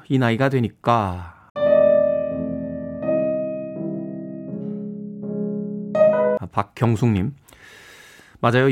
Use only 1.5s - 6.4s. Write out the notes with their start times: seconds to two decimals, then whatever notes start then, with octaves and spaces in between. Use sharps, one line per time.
1.55 F2 C3 E3 A3 C4 D5
1.66 D#5
1.76 D5
2.29 F2 C3 E3 A3 C4
3.02 C3 D#3 G3 C4 E4 D#5
3.75 C3 D#3 G3 C4 E4
4.48 C#3 F3 G#3 C#4
5.22 C#3 F3 G#3 C#4
5.95 C3 D#3 G#3 D#5
6.13 B4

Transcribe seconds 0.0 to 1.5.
이 나이가 되니까.